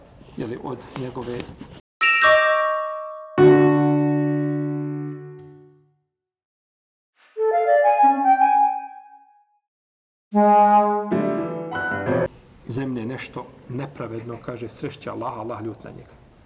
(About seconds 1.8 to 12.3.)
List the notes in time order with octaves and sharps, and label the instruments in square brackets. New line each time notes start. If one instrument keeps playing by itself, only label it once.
[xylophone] E6 A#6 D7 E7 F7
D#5 C#6 D6 E6 G6 A#6
[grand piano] D3 [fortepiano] F#4
[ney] A4
F5
D5
G#5
C#4
G5
G#5
[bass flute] G#3
[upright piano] D3 G3 A3 E4
E3
F#5 B5 E6 F#6
G2
E1 F2 C4 C5 C#5 G6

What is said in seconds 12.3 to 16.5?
zemlje nešto nepravedno, kaže, srešće Allah, Allah ljut na njega.